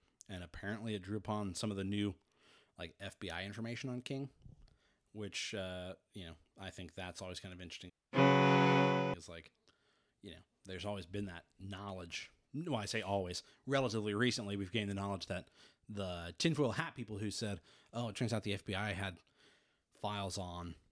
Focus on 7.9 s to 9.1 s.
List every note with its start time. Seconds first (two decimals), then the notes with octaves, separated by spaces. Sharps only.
8.14 C#3 F#3 B4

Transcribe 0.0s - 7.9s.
and apparently it drew upon some of the new like FBI information on King, which uh, you know I think that's always kind of interesting.